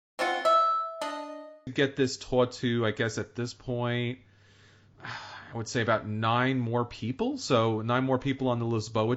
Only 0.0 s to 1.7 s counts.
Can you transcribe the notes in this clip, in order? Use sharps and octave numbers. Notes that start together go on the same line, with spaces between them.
C4 C#4 F4 F#5
E5
D4 D#5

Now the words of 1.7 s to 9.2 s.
get this taught to, I guess at this point, I would say about nine more people. So nine more people on the Lisboa